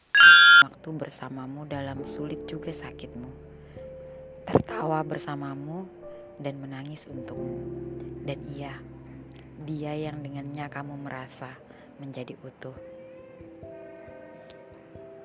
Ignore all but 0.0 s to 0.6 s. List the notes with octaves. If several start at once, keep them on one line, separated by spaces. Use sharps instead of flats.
F6 G6 G#6 F7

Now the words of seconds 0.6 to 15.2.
waktu bersamamu dalam sulit juga sakitmu, tertawa bersamamu dan menangis untukmu. Dan iya, dia yang dengannya kamu merasa menjadi utuh.